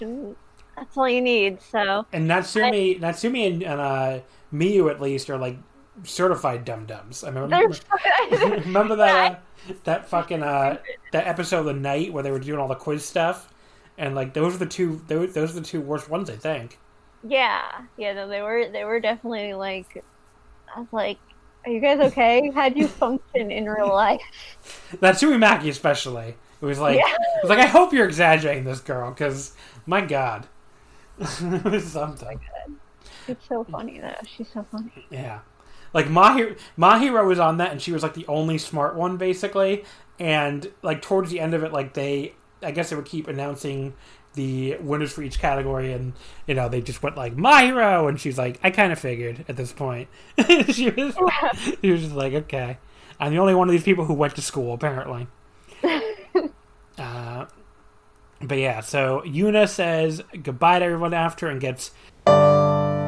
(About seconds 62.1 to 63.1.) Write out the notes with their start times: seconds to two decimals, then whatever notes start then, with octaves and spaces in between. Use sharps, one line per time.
62.26 G2 D3 D5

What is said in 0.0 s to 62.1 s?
and that's all you need. So And Natsumi, Natsumi and, and uh, Miyu at least are like certified dum dums. I they're remember, remember that that fucking uh, that episode of the night where they were doing all the quiz stuff, and like those are the two those, those are the two worst ones I think. Yeah, yeah, no, they were they were definitely like I was like, Are you guys okay? How do you function in real life? That's Natsumi Maki especially. It was like Yeah. it was like I hope you're exaggerating this girl because my god, it was something. It's so funny though. She's so funny. Yeah. Like Mahiro, Mahiro was on that, and she was like the only smart one, basically. And like towards the end of it, like they, I guess they would keep announcing the winners for each category, and you know they just went like Mahiro, and she's like, I kind of figured at this point. she was she was just like, okay, I'm the only one of these people who went to school apparently. uh, but yeah, so Yuna says goodbye to everyone after and gets